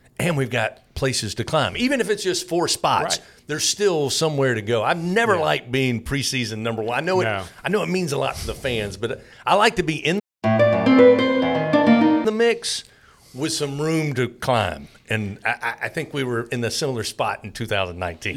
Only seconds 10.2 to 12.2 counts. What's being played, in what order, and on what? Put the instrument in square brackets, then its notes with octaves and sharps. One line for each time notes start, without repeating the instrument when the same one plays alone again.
[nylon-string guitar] A2
D5
F#2
C4
B4
C5
E2
D#3
D4
A#3
D#4